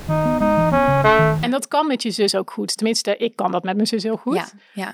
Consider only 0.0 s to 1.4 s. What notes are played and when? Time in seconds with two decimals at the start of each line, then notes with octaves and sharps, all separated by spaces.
0.08 D#3 D#4
0.25 B3
0.40 G#3 D#4
0.57 E3
0.71 B3 C#4
0.88 C#3
1.03 A3 C#4
1.19 D#3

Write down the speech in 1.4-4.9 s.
En dat kan met je zus ook goed. Tenminste, ik kan dat met mijn zus heel goed. ja, ja.